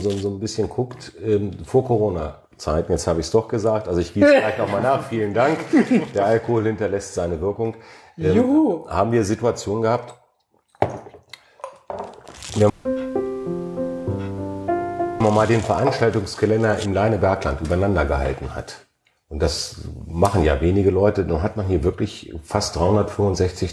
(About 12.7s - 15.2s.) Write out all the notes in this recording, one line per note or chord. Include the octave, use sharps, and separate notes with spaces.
C4
G4
F3
C4
G2
D4
F4
F4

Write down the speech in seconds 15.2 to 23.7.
man mal den Veranstaltungskalender im Leinebergland übereinander gehalten hat, und das machen ja wenige Leute, dann hat man hier wirklich fast 365